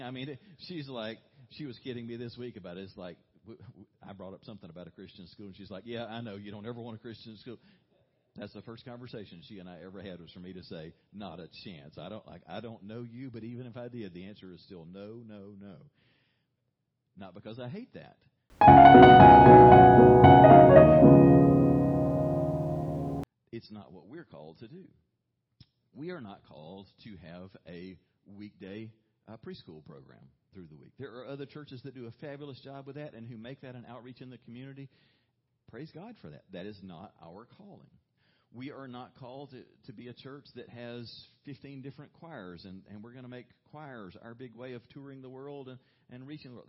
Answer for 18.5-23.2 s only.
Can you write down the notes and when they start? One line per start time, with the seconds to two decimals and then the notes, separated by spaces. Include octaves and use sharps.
18.61 G#5
18.67 C#2 F#5
18.77 F5
18.85 F#5
18.94 B2 F#3 B3 D#4
19.02 F#5
19.19 C#2 G#5
19.46 B2 F#3 B3 D#4 G#5
19.72 C#2 F#5
19.98 B2 F#3 B3 D#4
20.23 C#2 F#5
20.44 D#5
20.50 B2 F#3 B3 D#4 F5
20.69 C#5
20.75 D#2 D#5
21.02 C#3 F3 G#3 B3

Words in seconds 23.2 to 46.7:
It's not what we're called to do. We are not called to have a weekday uh, preschool program through the week. There are other churches that do a fabulous job with that and who make that an outreach in the community. Praise God for that. That is not our calling we are not called to, to be a church that has 15 different choirs and, and we're going to make choirs our big way of touring the world and, and reaching the world.